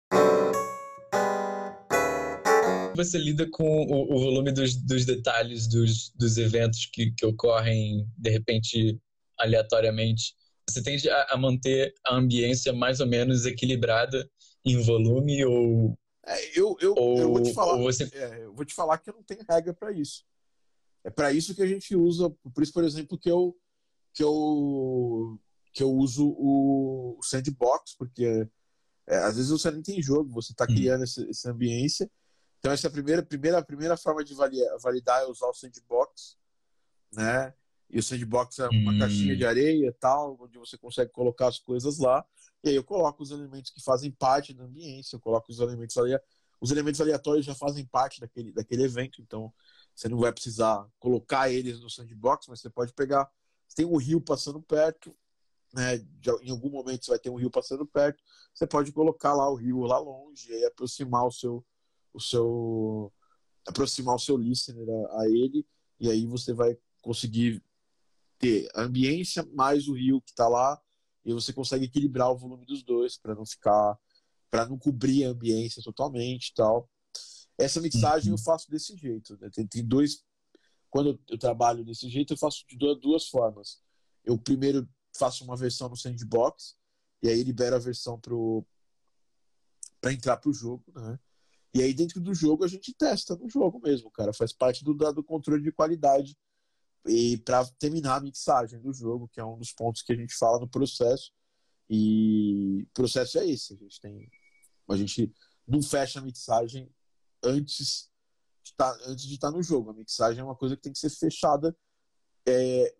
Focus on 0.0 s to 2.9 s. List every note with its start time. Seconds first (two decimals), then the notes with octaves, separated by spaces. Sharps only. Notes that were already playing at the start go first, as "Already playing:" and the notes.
0.12 F#2 B2 D3 G3 C4
0.54 C#5
1.13 G3 G#3 B3
1.91 D#2 C#3 B4 E5
2.45 G#3 C#4 F#4 G4 A4
2.63 F#2 A#3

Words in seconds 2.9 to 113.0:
você lida com o, o volume dos, dos detalhes dos, dos eventos que, que ocorrem de repente aleatoriamente você tende a, a manter a ambiência mais ou menos equilibrada em volume ou, É, eu, eu, ou, eu vou te falar. você é, eu vou te falar que eu não tenho regra para isso. É para isso que a gente usa, por isso, por exemplo, que eu que eu que eu uso o, sandbox, porque é, às vezes você nem tem jogo, você está Uhum. criando esse, essa ambiência. Então essa é a primeira primeira primeira forma de validar, validar é usar o sandbox, né? E o sandbox é uma Hum. caixinha de areia, tal, onde você consegue colocar as coisas lá. E aí eu coloco os elementos que fazem parte da ambiência, eu coloco os elementos ali os elementos aleatórios já fazem parte daquele, daquele evento, então você não vai precisar colocar eles no sandbox, mas você pode pegar. Você tem um rio passando perto, né? Em algum momento você vai ter um rio passando perto, você pode colocar lá o rio lá longe e aproximar o seu, o seu, aproximar o seu listener a, a ele, e aí você vai conseguir ter a ambiência mais o rio que está lá, e você consegue equilibrar o volume dos dois para não ficar para não cobrir a ambiência totalmente e tal. Essa mixagem Uhum. eu faço desse jeito. Né? Tem, tem dois. Quando eu, eu trabalho desse jeito, eu faço de duas, duas formas. Eu primeiro faço uma versão no sandbox, e aí libero a versão para entrar pro jogo, né? E aí dentro do jogo a gente testa no jogo mesmo, cara. Faz parte do, do controle de qualidade e para terminar a mixagem do jogo, que é um dos pontos que a gente fala no processo. E o processo é esse: a gente tem. A gente não fecha a mixagem antes de tá, estar tá no jogo. A mixagem é uma coisa que tem que ser fechada, é,